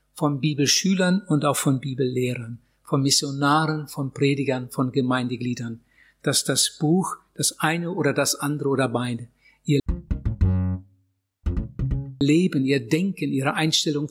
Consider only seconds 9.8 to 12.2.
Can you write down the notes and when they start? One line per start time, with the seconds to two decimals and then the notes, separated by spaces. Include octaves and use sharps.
9.89 F3
10.11 D#3
10.25 A2
10.41 F#2
11.46 F2
11.57 A2
11.79 C3
11.91 C#3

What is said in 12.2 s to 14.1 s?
Leben, ihr Denken, ihre Einstellung